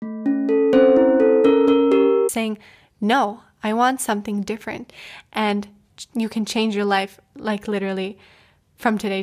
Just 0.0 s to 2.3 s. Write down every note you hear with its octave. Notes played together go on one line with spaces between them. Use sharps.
A3
C#4
A4
C4 C#4 C5
E4
A4
C#4 A#4
C#4 A#4
G4 A#4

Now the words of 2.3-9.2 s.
saying, no, I want something different. And you can change your life like literally from today